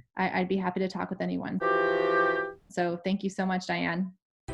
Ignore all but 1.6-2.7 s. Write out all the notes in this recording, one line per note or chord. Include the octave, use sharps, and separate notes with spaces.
E3 F3 F#4 G4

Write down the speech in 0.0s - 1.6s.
I, would be happy to talk with anyone.